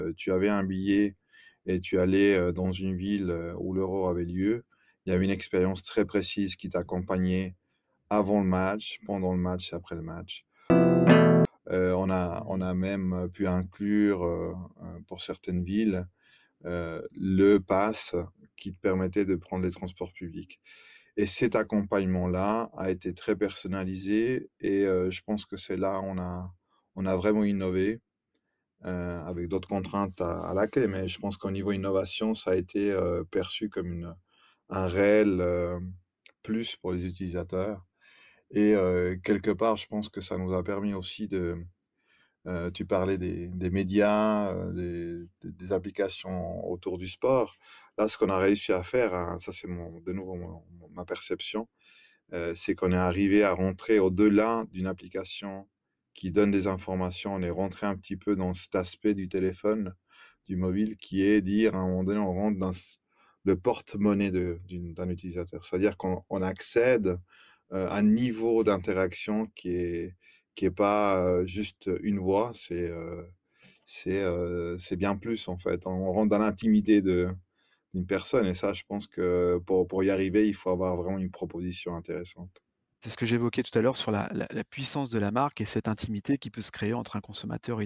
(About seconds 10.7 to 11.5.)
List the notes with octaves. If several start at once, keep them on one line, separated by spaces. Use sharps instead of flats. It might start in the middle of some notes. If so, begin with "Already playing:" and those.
Already playing: F2 C3 F3 B3 E4
E2 B2 A3